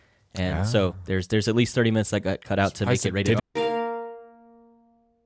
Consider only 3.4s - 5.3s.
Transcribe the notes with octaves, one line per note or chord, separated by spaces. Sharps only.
A#3 A#4 F5